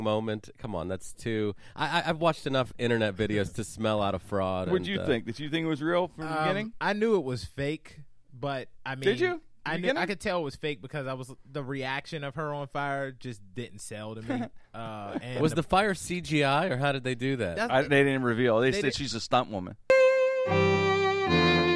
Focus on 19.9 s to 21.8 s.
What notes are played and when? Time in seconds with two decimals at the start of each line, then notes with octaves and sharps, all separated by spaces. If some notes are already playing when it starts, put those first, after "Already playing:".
Already playing: C5
20.46 G2 E3 G3 G4
21.27 E2 D3 F3 F4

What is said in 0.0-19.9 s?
moment. Come on, that's too. I, I, I've watched enough internet videos to smell out a fraud. What did you uh, think? Did you think it was real from the Um, beginning? I knew it was fake, but I mean, Did you? I knew, Beginning? I could tell it was fake because I was the reaction of her on fire just didn't sell to me. Uh, and Was the fire CGI or how did they do that? I, they didn't reveal. They, They said did- she's a stunt woman.